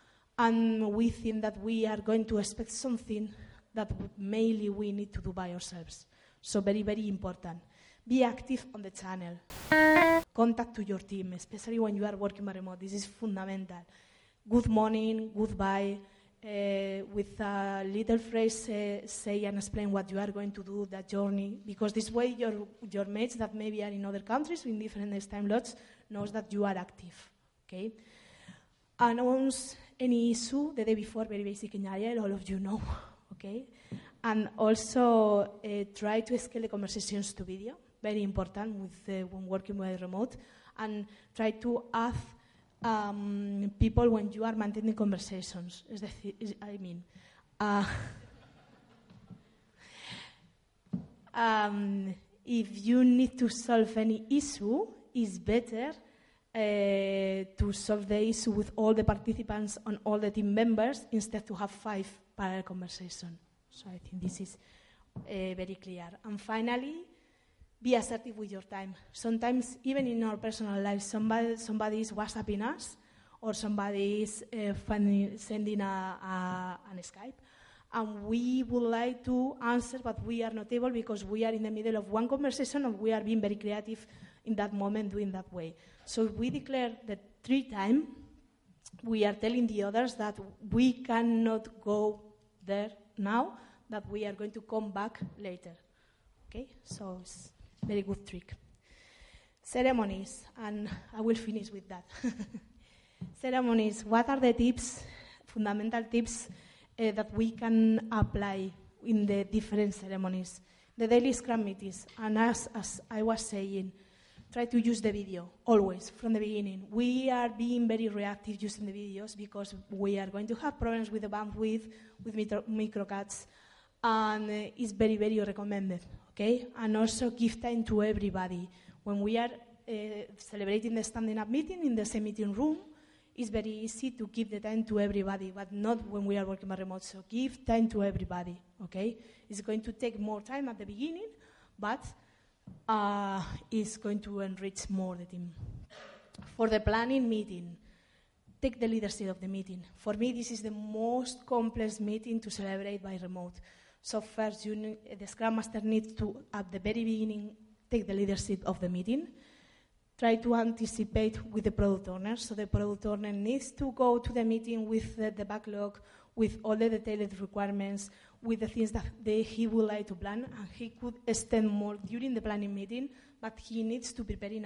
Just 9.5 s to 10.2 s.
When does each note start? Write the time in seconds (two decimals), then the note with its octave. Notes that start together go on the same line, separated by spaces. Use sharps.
9.72 D#4
9.96 F4
10.01 E4